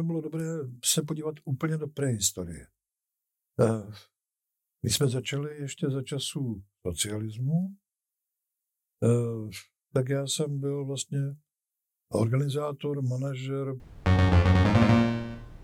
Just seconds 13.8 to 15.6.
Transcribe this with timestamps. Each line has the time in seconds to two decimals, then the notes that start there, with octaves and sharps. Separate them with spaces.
14.06 F#2
14.19 F#2
14.32 F2
14.45 F#2
14.55 F#2
14.65 G#2
14.75 A#2
14.82 G#2
14.90 A#2